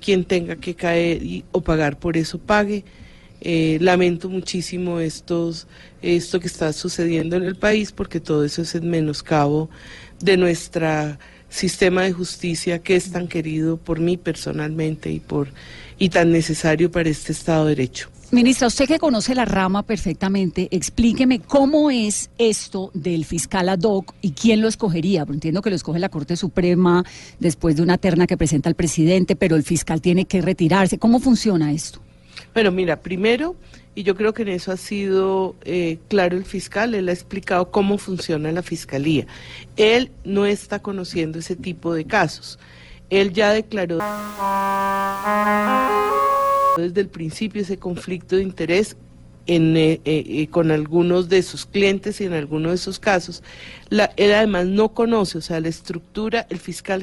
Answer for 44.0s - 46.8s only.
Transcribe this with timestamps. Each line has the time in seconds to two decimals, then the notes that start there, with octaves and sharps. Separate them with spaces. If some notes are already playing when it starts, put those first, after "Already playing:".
Already playing: G#3
44.39 G3
45.24 G#3
45.45 G#3
45.67 C4
45.88 G#4
46.10 C#5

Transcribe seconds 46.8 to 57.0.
desde el principio ese conflicto de interés eh, eh, con algunos de sus clientes y en algunos de sus casos. La- él además no conoce, o sea, la estructura, el fiscal